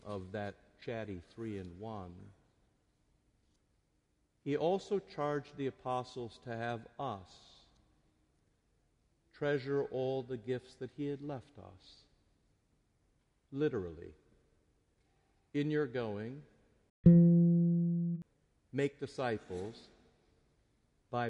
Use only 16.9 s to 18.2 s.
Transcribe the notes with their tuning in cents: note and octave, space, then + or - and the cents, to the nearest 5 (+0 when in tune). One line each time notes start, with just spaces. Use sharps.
F3 -40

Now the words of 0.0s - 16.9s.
of that chatty three in one. He also charged the apostles to have us treasure all the gifts that He had left us. Literally. In your going,